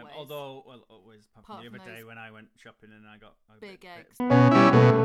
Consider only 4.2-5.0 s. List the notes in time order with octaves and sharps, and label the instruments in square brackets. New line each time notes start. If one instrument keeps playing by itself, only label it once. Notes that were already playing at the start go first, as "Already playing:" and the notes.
Already playing: [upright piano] B3
[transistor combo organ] B2 [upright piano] C#4
[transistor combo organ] G3 C#4 E4
[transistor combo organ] B2 [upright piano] A3